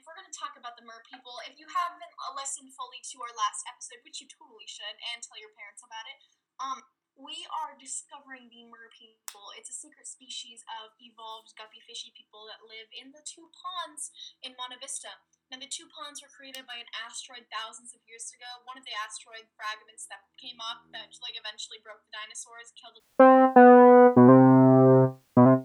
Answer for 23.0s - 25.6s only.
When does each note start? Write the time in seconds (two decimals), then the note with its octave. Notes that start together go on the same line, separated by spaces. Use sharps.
23.19 C4
23.56 B3
24.17 B2
24.28 C3
25.37 B2
25.46 C3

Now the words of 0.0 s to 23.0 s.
If we're going to talk about the Mur people, if you haven't listened fully to our last episode, which you totally should, and tell your parents about it, um, we are discovering the Mur people. It's a secret species of evolved guppy fishy people that live in the two ponds in Monte Vista. Now, the two ponds were created by an asteroid thousands of years ago. One of the asteroid fragments that came up that like eventually broke the dinosaurs, killed